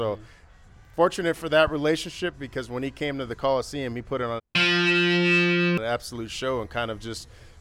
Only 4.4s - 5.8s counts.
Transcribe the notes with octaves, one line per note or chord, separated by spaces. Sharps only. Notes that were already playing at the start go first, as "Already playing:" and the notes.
F3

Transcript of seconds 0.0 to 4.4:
So fortunate for that relationship because when he came to the Coliseum, he put it on